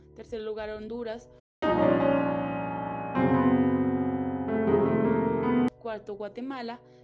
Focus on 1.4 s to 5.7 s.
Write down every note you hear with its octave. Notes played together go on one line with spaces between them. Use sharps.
C2 A#2 F3 D#4
C#4
D4
C#4
F#2 C#3 F#3 C4
B3
A3
F2 C3 D#3 G#3
A3
A#3
B3